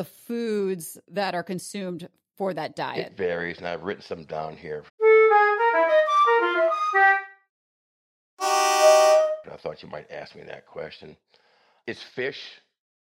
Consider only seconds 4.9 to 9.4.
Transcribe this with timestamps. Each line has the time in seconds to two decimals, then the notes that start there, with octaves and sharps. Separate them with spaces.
4.99 A4
5.29 G#4
5.57 A#4
5.72 E4
5.86 D#5
6.06 D6
6.25 A#4
6.40 F4
6.57 E5
6.68 D#6
6.92 G4
8.41 D#4 F#4 G4
8.81 D#5